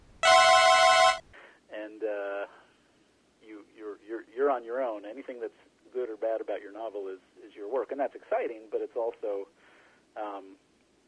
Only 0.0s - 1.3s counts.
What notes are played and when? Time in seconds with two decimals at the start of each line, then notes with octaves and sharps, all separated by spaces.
0.23 E5 F#5 C6